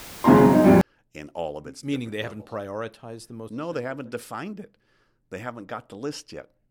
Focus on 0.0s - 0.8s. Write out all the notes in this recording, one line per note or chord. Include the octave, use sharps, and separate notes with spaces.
G#1 C#3 F3 F4 A#5 C6
F#3
D#4
F2 A#2 F#3 G3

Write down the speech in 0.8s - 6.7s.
in all of its meaning they levels. haven't prioritized the most no they haven't defined it. They haven't got the list yet.